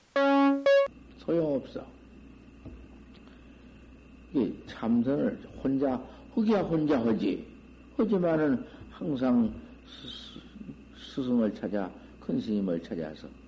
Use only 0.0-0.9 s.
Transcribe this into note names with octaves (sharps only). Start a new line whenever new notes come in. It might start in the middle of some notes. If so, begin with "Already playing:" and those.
C#4
C#5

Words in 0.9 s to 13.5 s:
소용없어. 이 참선을 혼자, 흑이야 혼자 하지. 하지만은 항상 스, 승을 찾아, 큰 스님을 찾아서